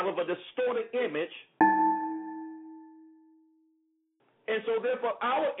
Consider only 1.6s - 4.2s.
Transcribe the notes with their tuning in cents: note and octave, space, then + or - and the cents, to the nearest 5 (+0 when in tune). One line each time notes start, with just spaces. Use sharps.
D#4 +40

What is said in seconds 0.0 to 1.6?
of a distorted image,